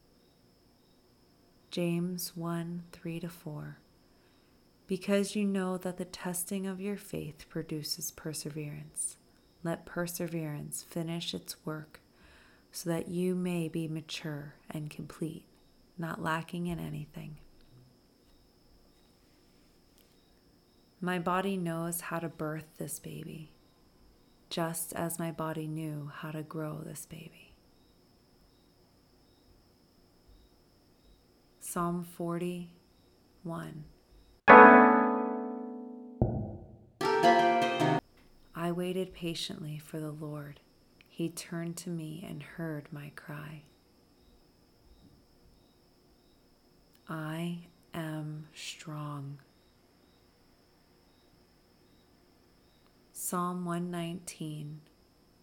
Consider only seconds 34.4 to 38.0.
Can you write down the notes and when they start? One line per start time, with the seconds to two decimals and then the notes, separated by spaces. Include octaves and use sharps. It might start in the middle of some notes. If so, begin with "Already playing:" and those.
34.48 A3 B3 C#4 D4 C#5 G#5
37.01 G4 A4 A#4
37.23 A#3 F4 C5 B5
37.39 G5
37.62 C5 D#5
37.80 C3 D#3 F#4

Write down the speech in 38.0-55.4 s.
I waited patiently for the Lord. He turned to me and heard my cry. I am strong. Psalm 119,